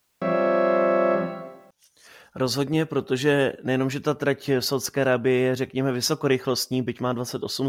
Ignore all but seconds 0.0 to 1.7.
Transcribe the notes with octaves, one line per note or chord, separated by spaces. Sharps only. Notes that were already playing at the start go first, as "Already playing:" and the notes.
F3 G3 C4 C#5 E5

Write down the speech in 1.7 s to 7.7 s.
Rozhodně, protože nejenom, že ta trať v Saudské Arábii je, řekněme, vysokorychlostní, byť má 28